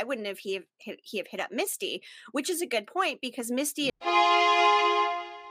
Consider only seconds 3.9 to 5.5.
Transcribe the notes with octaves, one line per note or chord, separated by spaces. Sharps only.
F4 G#4